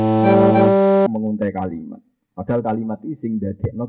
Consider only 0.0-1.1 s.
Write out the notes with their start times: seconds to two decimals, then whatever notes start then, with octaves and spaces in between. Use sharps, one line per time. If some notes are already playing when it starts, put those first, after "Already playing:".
Already playing: A2
0.23 G3 G5
0.54 G3 G5